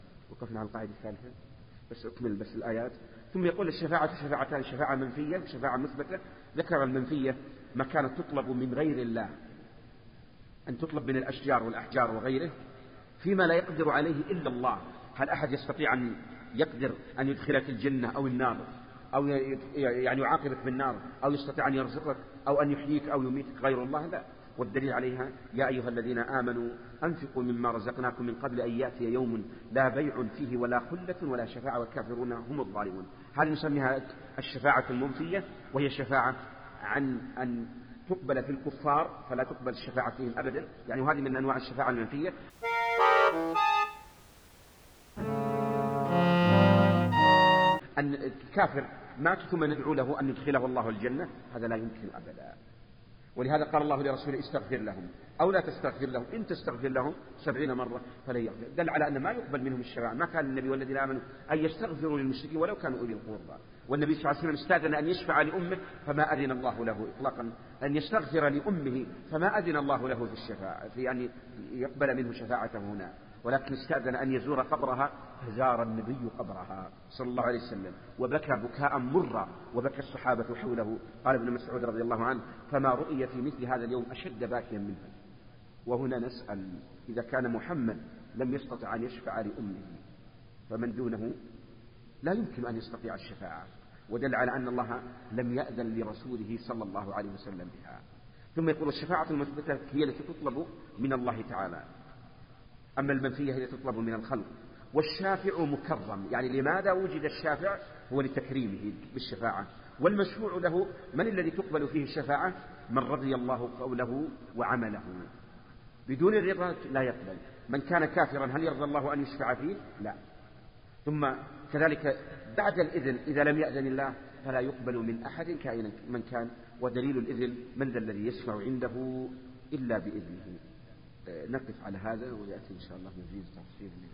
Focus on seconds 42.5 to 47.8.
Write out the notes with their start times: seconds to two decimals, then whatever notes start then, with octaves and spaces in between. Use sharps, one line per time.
42.64 A#4 F5
42.99 G4 A4 A#4 C#5 D#5 B5
43.31 E3
43.55 G#4 A5 D#6
45.17 G#2 C#3 A3
46.09 F3
46.42 G#2 G3 B3
47.15 D#3 F#3 A#5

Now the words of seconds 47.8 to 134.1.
أن الكافر مات ثم ندعو له أن يدخله الله الجنة هذا لا يمكن أبدا. ولهذا قال الله لرسوله استغفر لهم أو لا تستغفر لهم إن تستغفر لهم سبعين مرة فلن يغفر. دل على أن ما يقبل منهم الشفاعة ما كان النبي والذين آمنوا أن يستغفروا للمشركين ولو كانوا أولي القربى. والنبي صلى الله عليه وسلم استأذن أن يشفع لأمه فما أذن الله له إطلاقا. أن يستغفر لأمه فما أذن الله له في الشفاعة في أن يقبل منه شفاعته هنا. ولكن استأذن أن يزور قبرها فزار النبي قبرها. صلى الله عليه وسلم. وبكى بكاء مرا وبكى الصحابة حوله. قال ابن مسعود رضي الله عنه فما رؤي في مثل هذا اليوم أشد باكيا منه. وهنا نسأل إذا كان محمد لم يستطع أن يشفع لأمه فمن دونه؟ لا يمكن أن يستطيع الشفاعة. ودل على أن الله لم يأذن لرسوله صلى الله عليه وسلم بها. ثم يقول الشفاعة المثبتة هي التي تطلب من الله تعالى. أما المنفية هي تطلب من الخلق. والشافع مكرم. يعني لماذا وجد الشافع؟ هو لتكريمه بالشفاعة. والمشفوع له من الذي تقبل فيه الشفاعة؟ من رضي الله قوله وعمله. بدون الرضا لا يقبل. من كان كافرا هل يرضى الله أن يشفع فيه؟ لا. ثم كذلك بعد الإذن إذا لم يأذن الله فلا يقبل من أحد كائنا من كان. ودليل الإذن من ذا الذي يشفع عنده إلا بإذنه. نقف على هذا ويأتي إن شاء الله مزيد تفصيل